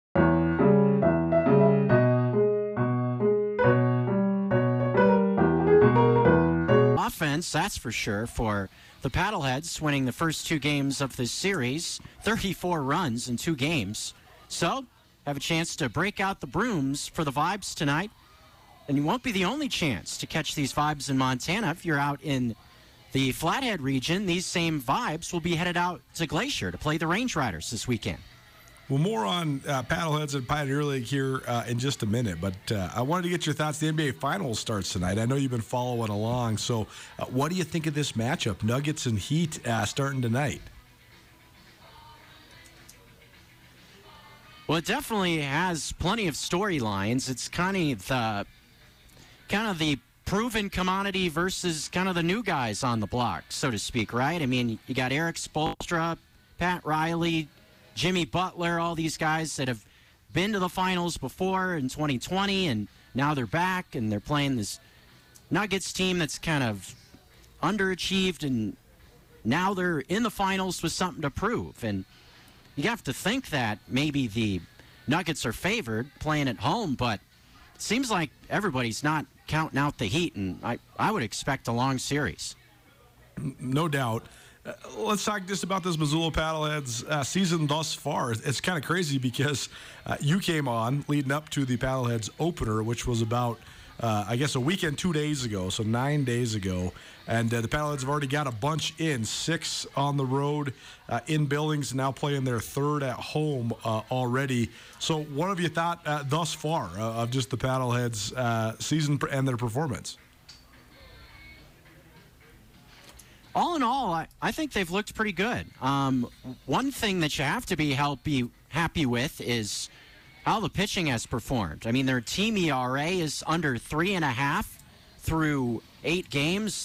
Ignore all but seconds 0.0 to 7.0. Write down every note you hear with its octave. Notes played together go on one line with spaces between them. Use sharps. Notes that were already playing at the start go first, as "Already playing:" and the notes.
E2 C#5
C#3 G3
E2 E5
E5
C#3 G3
E5
B2 D#5
G#3
B2
G#3
B4
B2 C#5
G3
B2 C#5
C#5
G3 B4
A#4
E2 G4
G4
G#4
B2 G#3
A#4
A#4
E2 B4
B2 G#3 C#5